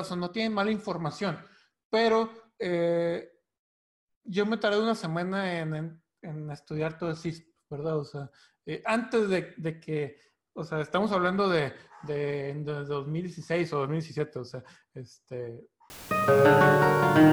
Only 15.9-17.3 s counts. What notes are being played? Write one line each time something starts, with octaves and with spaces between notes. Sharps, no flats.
D#5
C#3
D3
F#4
A#4
F4
D#3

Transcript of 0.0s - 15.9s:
O sea, no tienen mala información, pero eh, yo me tardé una semana en, en, estudiar todo CISP, ¿verdad? O sea, eh, antes de, de, que o sea, estamos hablando de, de, 2016 o 2017, o sea, este,